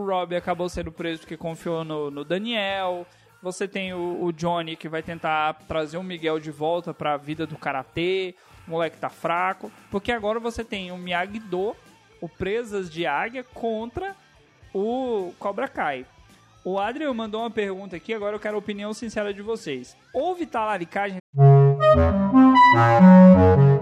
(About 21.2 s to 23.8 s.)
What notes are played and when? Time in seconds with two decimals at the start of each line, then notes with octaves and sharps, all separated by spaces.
21.36 C#3
21.80 D#5
21.94 E2
22.11 G3
22.33 C4
22.55 B5
22.74 A#2
23.00 F#3
23.35 F#2
23.55 C#3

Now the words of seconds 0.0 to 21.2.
Rob acabou sendo preso porque confiou no, no Daniel. Você tem o, o Johnny que vai tentar trazer o Miguel de volta pra vida do karatê. O moleque tá fraco. Porque agora você tem o Miyagi-Do, o Presas de Águia, contra o Cobra Kai. O Adriel mandou uma pergunta aqui, agora eu quero a opinião sincera de vocês. Houve talaricagem